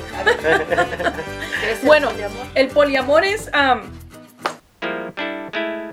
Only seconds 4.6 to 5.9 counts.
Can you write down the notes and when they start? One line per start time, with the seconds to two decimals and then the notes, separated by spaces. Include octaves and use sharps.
4.82 F3 G3 G#3 A#3 E4
5.17 G3 D4 E4 A4
5.53 G#3 A3 E4